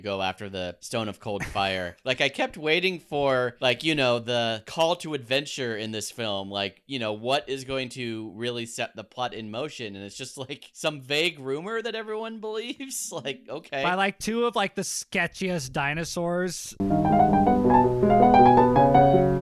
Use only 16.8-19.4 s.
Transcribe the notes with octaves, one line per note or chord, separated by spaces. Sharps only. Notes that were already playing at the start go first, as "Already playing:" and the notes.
Already playing: G2
D#3 F5
G5
G#3 F5
F#5
G2 G5
B3 F#5
B2
G#5
A5
B2
G#3
F5
B3 F#5
G5
B2
G#5
B3 A5
C#3 G#5
C#3 F#5
F#3